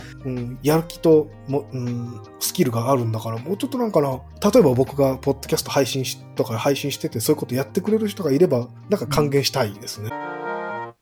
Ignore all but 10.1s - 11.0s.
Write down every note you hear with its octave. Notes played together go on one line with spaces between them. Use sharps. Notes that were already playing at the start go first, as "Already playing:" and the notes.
Already playing: D3 A#4
F3
G#3
A#2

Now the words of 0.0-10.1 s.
うん、やる気とも、うん、スキルがあるんだから、もうちょっとなんかな、例えば僕がポッドキャスト配信しとか配信してて、そういうことやってくれる人がいれば、なんか還元したいですね。